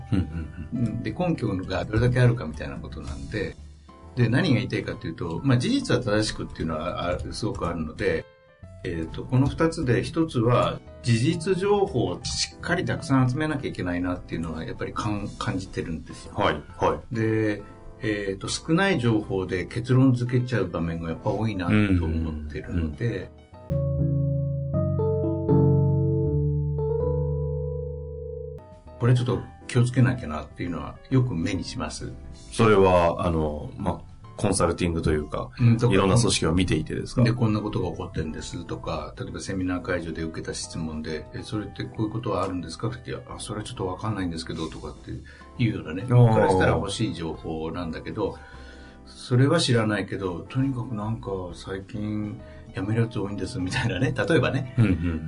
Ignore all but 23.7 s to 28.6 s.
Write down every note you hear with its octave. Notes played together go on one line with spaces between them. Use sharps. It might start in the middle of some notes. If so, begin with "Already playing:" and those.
Already playing: E2 C#3 E3 C#5
E2 C#3 E3
F#2 C#3 E3 D#5
A4
E4
F#2 C#3 E3 A4
D#2 D3
A4
A#4
D#2 D3 B4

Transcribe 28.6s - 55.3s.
これちょっと気をつけなきゃなっていうのはよく目にします。それは、あの、まあ、コンサルティングというか、うんいろんな組織を見ていてですか？で、こんなことが起こってるんですとか、例えばセミナー会場で受けた質問で、え、それってこういうことはあるんですか？って言って、あ、それはちょっとわかんないんですけど、とかっていうようなね、あー。僕からしたら欲しい情報なんだけど、それは知らないけど、とにかくなんか最近辞めるやつ多いんですみたいなね、例えばね、うんうん。